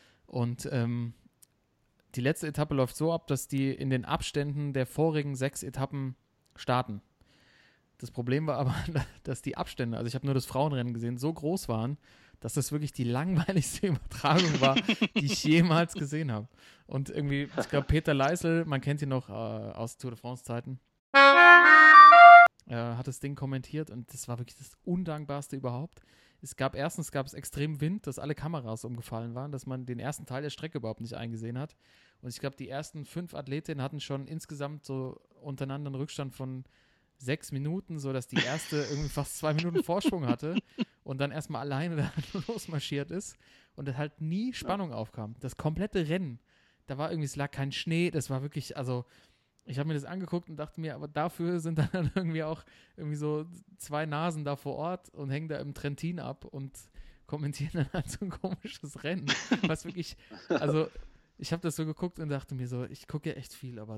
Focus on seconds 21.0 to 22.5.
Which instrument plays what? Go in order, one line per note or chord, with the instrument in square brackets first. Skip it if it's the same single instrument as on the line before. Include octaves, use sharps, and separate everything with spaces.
[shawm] C#4
F4
D#4
D6
F5